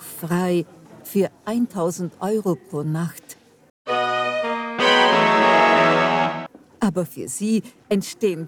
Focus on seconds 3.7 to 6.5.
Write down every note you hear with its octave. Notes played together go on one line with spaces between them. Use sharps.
B2 B3 D#5
A#3
F#3 G#3 B3 C#5 G5 B5 C6
E3 A3 E5
A#3 G#4
E2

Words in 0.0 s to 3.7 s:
frei für 1000 Euro pro Nacht.